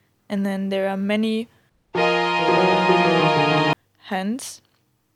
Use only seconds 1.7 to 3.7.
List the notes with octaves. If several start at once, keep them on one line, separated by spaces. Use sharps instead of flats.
F3 F4 A#4 D#5 G#5
E3
F3
F#3
F#3
F3
E3
D#3
D3
D#3